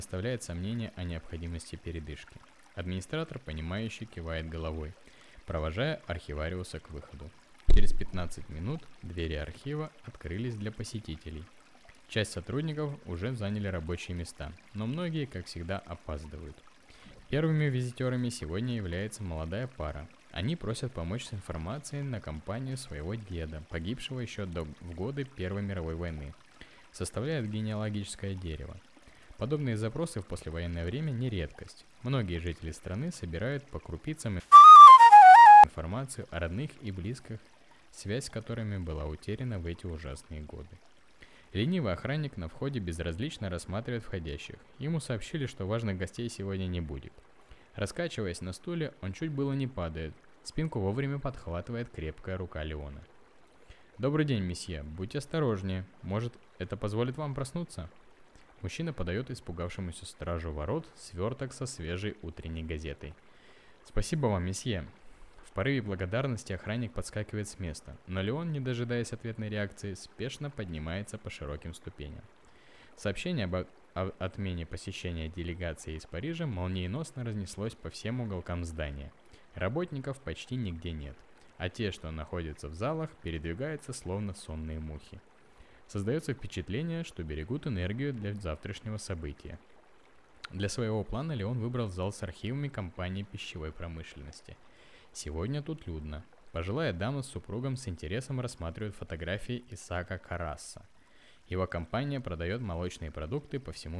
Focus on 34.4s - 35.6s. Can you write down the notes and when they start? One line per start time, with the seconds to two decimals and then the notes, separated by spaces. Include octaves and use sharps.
34.52 D6
34.64 D#6
34.76 D6
34.88 C6
34.99 A#5
35.11 G#5
35.22 F#5
35.35 A#5
35.46 G#5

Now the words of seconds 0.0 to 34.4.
оставляет сомнения о необходимости передышки. Администратор, понимающий, кивает головой, провожая архивариуса к выходу. Через 15 минут двери архива открылись для посетителей– Часть сотрудников уже заняли рабочие места, но многие, как всегда, опаздывают. Первыми визитерами сегодня является молодая пара. Они просят помочь с информацией на компанию своего деда, погибшего еще до, в годы Первой мировой войны. Составляют генеалогическое дерево. Подобные запросы в послевоенное время не редкость. Многие жители страны собирают по крупицам